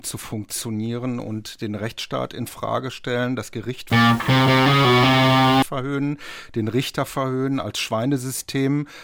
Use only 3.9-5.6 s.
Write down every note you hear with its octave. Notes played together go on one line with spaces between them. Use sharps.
A#2
C3
C3
C#3
B2
C3